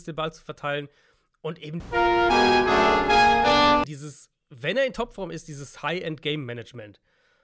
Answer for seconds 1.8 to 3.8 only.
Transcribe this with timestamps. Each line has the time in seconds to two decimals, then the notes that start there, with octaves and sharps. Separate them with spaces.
1.93 F4 A#4
2.30 B2 G#3 G4 G#5
2.67 F#2 A3 D4 G#4 A4
3.09 A#3 G#4 G#5
3.44 D3 B3 D4